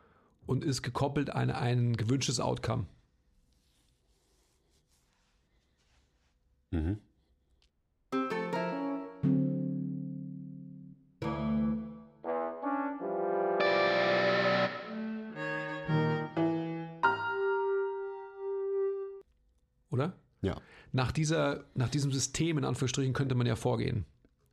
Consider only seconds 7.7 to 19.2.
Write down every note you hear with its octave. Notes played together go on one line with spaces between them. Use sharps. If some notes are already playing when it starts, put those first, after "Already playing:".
C4 G4
F3 A3 A4
F3 E4 A#4
C#4
D3 F#3 C4
D2 E3
E2
C#4 D4
E3 F3 G3
B1 D5
A3
D#3 C#5
A#2 D#3 G3 A#4
E3
G4 A#5 F6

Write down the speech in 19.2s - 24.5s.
oder? Ja. Nach, dieser, nach diesem System, in Anführungsstrichen, könnte man ja vorgehen.